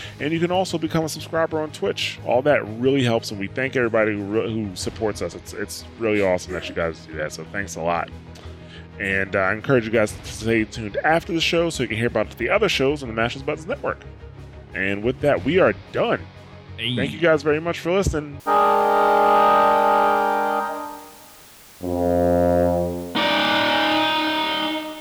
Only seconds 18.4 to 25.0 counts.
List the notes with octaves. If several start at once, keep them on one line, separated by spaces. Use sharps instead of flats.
G#3 D4 G#4 A#4 D#5 G5
F2
D#4 D5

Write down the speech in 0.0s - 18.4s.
And you can also become a subscriber on Twitch. All that really helps, and we thank everybody who, re- who supports us. It's, it's really awesome that you guys do that, so thanks a lot. And uh, I encourage you guys to stay tuned after the show so you can hear about the other shows on the Mash Those Buttons Network. And with that, we are done. Thank you guys very much for listening.